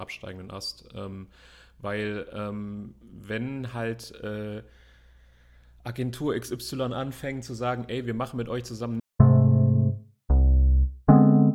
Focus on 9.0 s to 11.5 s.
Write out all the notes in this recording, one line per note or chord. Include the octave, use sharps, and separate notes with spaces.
G#2 C3 A3
C2
D3 G#3 B3 C4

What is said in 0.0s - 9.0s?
absteigenden Ast. Ähm, weil ähm, wenn halt äh, Agentur XY anfängt zu sagen, ey, wir machen mit euch zusammen